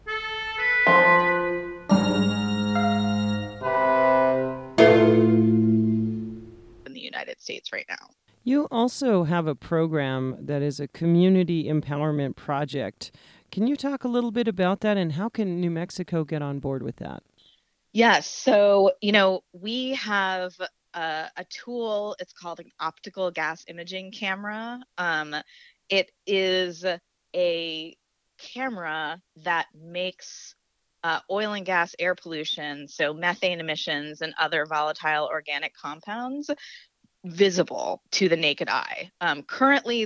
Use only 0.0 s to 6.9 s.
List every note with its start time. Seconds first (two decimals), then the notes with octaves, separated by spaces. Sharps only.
0.07 A4
0.58 B4
0.87 F3
1.89 G#2 G3 D4 F6 A#6
2.75 F5
3.62 C3 B4
4.78 A2 F4 A4 B4 E5